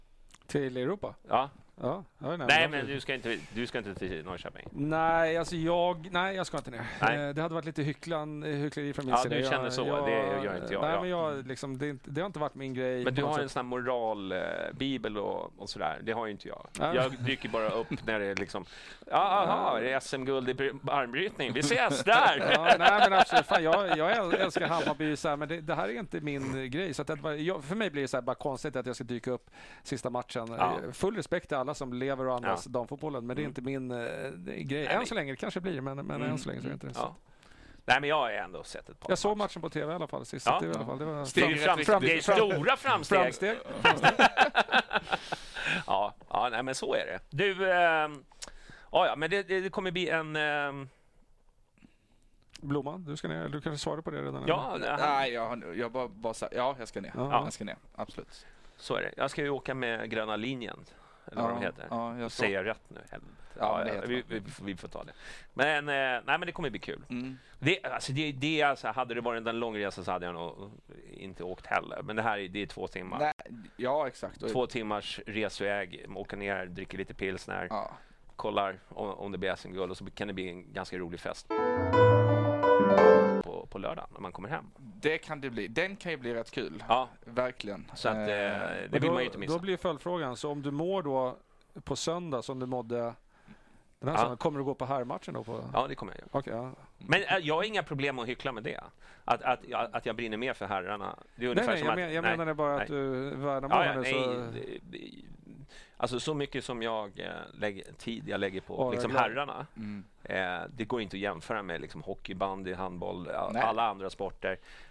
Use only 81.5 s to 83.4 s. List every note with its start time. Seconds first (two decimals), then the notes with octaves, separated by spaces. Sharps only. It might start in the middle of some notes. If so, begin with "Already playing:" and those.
Already playing: E4 A4
81.58 B3
81.76 F#2
81.93 A2 B4
82.11 D4
82.29 D4
82.45 D4
82.63 D4 B4
82.80 G3
82.90 D5
82.97 B3 A4 C5
83.14 G3